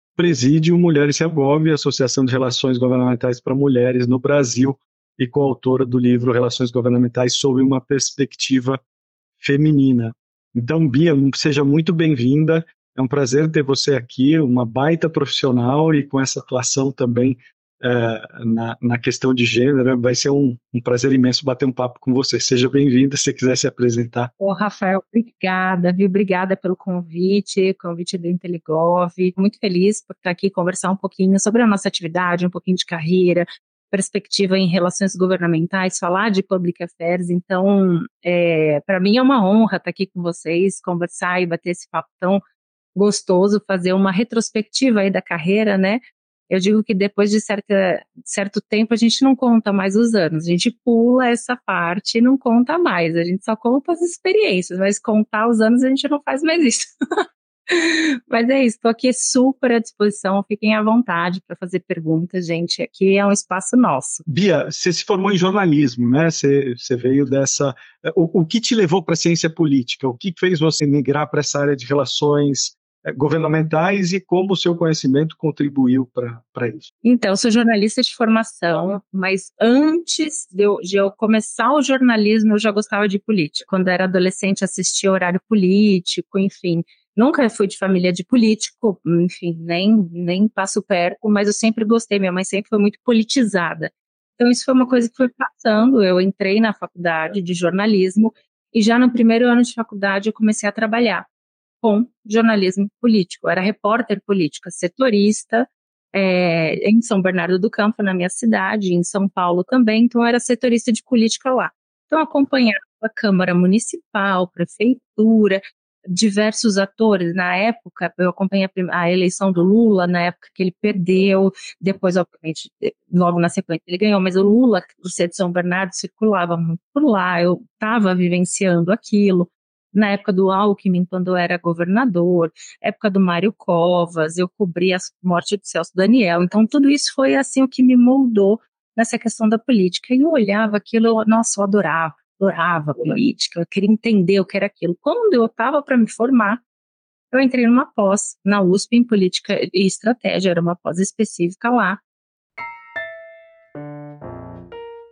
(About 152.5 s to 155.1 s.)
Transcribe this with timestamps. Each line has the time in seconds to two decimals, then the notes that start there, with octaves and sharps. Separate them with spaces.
152.58 A#5 E6 C7 C#7
152.96 E5 A6 C7
153.75 D3
154.21 A#1 F2
154.72 A#4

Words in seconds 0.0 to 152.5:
preside o Mulheres Reagov, Associação de Relações Governamentais para Mulheres no Brasil, e coautora do livro Relações Governamentais sob uma perspectiva feminina. Então, Bia, seja muito bem-vinda. É um prazer ter você aqui, uma baita profissional e com essa atuação também é, na, na, questão de gênero. Vai ser um, um, prazer imenso bater um papo com você. Seja bem-vinda, se quiser se apresentar. Ô, Rafael, obrigada, viu? Obrigada pelo convite, convite do Inteligov. Muito feliz por estar aqui conversar um pouquinho sobre a nossa atividade, um pouquinho de carreira, perspectiva em relações governamentais, falar de public affairs. Então, é, para mim é uma honra estar aqui com vocês, conversar e bater esse papo tão gostoso fazer uma retrospectiva aí da carreira, né? Eu digo que depois de certa, certo tempo a gente não conta mais os anos, a gente pula essa parte e não conta mais, a gente só conta as experiências, mas contar os anos a gente não faz mais isso. mas é isso, estou aqui super à disposição, fiquem à vontade para fazer perguntas, gente, aqui é um espaço nosso. Bia, você se formou em jornalismo, né? Você, você veio dessa. O, o que te levou para a ciência política? O que fez você migrar para essa área de relações governamentais e como o seu conhecimento contribuiu para isso? Então, eu sou jornalista de formação, mas antes de eu, de eu, começar o jornalismo, eu já gostava de política. Quando era adolescente, assistia horário político, enfim. Nunca fui de família de político, enfim, nem, nem passo perto, mas eu sempre gostei. Minha mãe sempre foi muito politizada. Então, isso foi uma coisa que foi passando. Eu entrei na faculdade de jornalismo e já no primeiro ano de faculdade eu comecei a trabalhar com jornalismo político. Eu era repórter política, setorista é, em São Bernardo do Campo, na minha cidade, em São Paulo também, então eu era setorista de política lá. Então acompanhava a Câmara Municipal, Prefeitura, diversos atores. Na época, eu acompanhei a, eleição do Lula, na época que ele perdeu, depois, obviamente, logo na sequência ele ganhou, mas o Lula, por ser de São Bernardo, circulava muito por lá, eu estava vivenciando aquilo na época do Alckmin, quando eu era governador, época do Mário Covas, eu cobri a morte do Celso Daniel. Então, tudo isso foi assim o que me moldou nessa questão da política. E eu olhava aquilo, eu, nossa, eu adorava, adorava política, eu queria entender o que era aquilo. Quando eu estava para me formar, eu entrei numa pós na USP em política e estratégia, era uma pós específica lá.